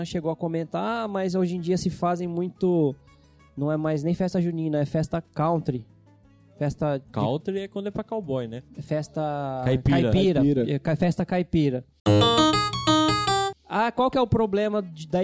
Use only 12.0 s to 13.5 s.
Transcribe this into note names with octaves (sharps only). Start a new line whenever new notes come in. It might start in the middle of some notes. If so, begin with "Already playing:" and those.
G#2
A#3
D#4
G#4
C#6
D#4
G#4
G4